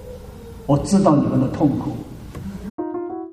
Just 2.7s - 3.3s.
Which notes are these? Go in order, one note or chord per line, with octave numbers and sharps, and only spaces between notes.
D#4 F4
D#4 F4
E4 F#4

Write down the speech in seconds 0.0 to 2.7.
我知道你们的痛苦。”